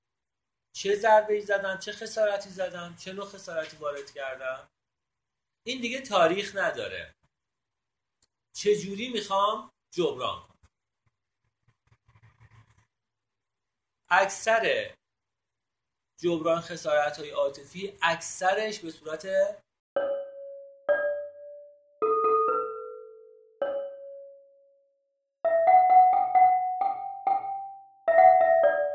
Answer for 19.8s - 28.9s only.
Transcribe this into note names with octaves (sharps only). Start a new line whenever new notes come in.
C#5
D5
A4
A4
B4
C#5
E5
F#5
F#5
G5
F#5
G5
G5
E5
F#5
E5
D5